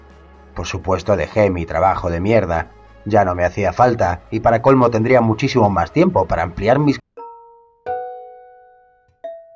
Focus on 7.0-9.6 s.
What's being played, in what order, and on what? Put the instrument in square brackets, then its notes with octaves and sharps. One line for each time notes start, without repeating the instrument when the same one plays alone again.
[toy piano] A#4 A#5
[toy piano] A4 B4 [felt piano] F#5
[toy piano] E5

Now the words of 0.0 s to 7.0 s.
Por supuesto dejé mi trabajo de mierda. Ya no me hacía falta, y para colmo tendría muchísimo más tiempo para ampliar mis